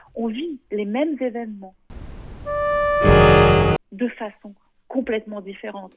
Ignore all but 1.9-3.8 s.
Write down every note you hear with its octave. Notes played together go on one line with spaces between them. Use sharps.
D5
F1 G2 D#3 F#3 G#4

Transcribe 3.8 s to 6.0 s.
de façon complètement différente.